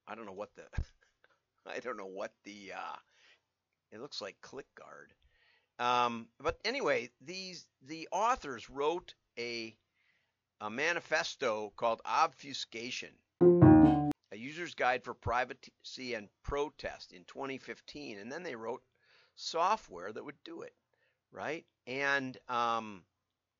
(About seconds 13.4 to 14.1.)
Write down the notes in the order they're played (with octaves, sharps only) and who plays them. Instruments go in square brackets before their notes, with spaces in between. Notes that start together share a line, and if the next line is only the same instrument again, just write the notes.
[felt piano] F3
D#2
D3